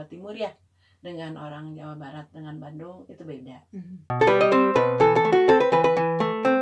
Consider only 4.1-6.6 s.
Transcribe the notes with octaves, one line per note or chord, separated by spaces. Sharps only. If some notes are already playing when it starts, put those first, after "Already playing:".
Already playing: B2
A4
G3 B4
D#5
C4 C5
B2 B4
E3 A4
A4
A3
F#4
C4 A4
B4
E3 B4
B4
E3
A3
C4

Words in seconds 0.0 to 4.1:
Timur ya dengan orang Jawa Barat dengan Bandung itu beda Hmm.